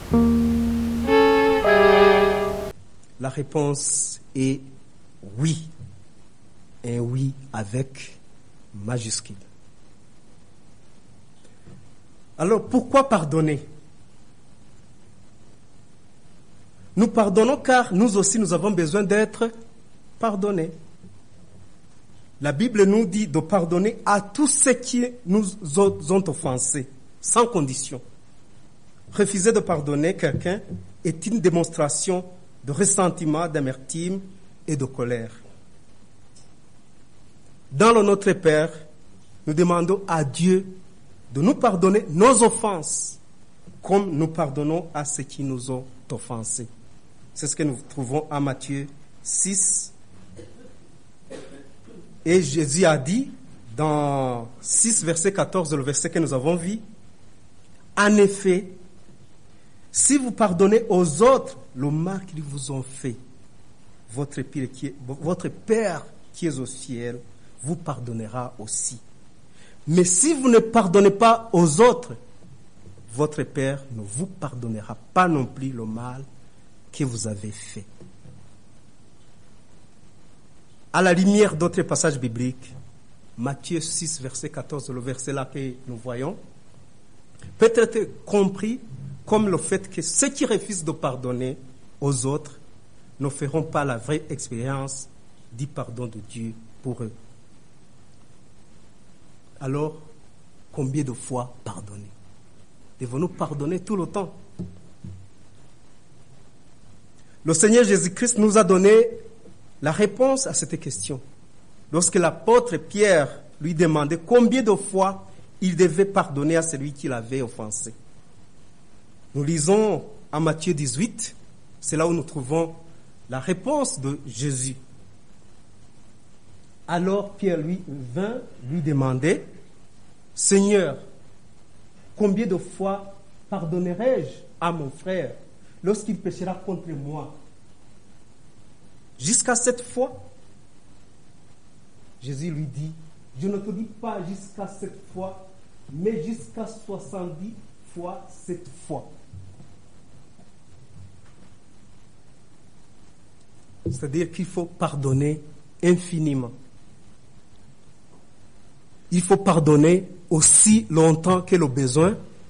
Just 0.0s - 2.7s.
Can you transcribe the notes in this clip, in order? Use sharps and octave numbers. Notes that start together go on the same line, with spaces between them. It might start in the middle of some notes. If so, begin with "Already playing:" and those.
D#2 A#3
C#4 A4
G3 G#4 D#5 E5 G#6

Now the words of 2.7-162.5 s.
la réponse est oui. Un oui avec majuscule. Alors pourquoi pardonner? Nous pardonnons car nous aussi nous avons besoin d'être pardonnés. La Bible nous dit de pardonner à tous ceux qui nous ont offensés, sans condition. Refuser de pardonner quelqu'un est une démonstration de ressentiment, d'amertume et de colère. Dans le Notre Père, nous demandons à Dieu de nous pardonner nos offenses, comme nous pardonnons à ceux qui nous ont offensés. C'est ce que nous trouvons à Matthieu 6. Et Jésus a dit dans 6, verset 14, le verset que nous avons vu, en effet, si vous pardonnez aux autres le mal qu'ils vous ont fait, votre, votre Père qui est au ciel vous pardonnera aussi. Mais si vous ne pardonnez pas aux autres, votre Père ne vous pardonnera pas non plus le mal que vous avez fait. À la lumière d'autres passages bibliques, Matthieu 6, verset 14, le verset là que nous voyons, peut être compris comme le fait que ceux qui refusent de pardonner aux autres ne feront pas la vraie expérience du pardon de Dieu pour eux. Alors, combien de fois pardonner Devons-nous pardonner tout le temps Le Seigneur Jésus-Christ nous a donné la réponse à cette question. Lorsque l'apôtre Pierre lui demandait combien de fois il devait pardonner à celui qui l'avait offensé. Nous lisons à Matthieu 18, c'est là où nous trouvons la réponse de Jésus. Alors Pierre lui vint lui demander, Seigneur, combien de fois pardonnerai-je à mon frère lorsqu'il péchera contre moi? Jusqu'à cette fois? Jésus lui dit, je ne te dis pas jusqu'à cette fois, mais jusqu'à 70 fois cette fois. C'est-à-dire qu'il faut pardonner infiniment. Il faut pardonner aussi longtemps que le besoin